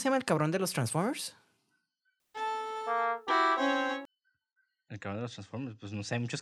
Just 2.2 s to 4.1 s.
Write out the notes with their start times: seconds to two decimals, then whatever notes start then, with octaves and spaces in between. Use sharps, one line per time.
2.35 A4 A5
2.87 A#3
3.28 E4 F#4 G4
3.57 C4 C#4 C#5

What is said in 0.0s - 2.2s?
llama el cabrón de los Transformers?